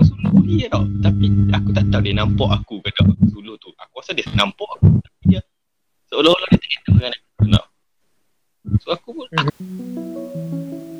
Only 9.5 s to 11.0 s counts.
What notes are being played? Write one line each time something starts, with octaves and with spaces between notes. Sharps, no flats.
F#3
B3
E4
C#5
E3
C#4
E4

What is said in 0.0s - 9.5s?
suluh dia tau. Tapi aku tak tahu dia nampak aku ke tak suluh tu. Aku rasa dia nampak aku. Tapi dia seolah-olah dia tak kena dengan aku. Tau. So aku pun, aku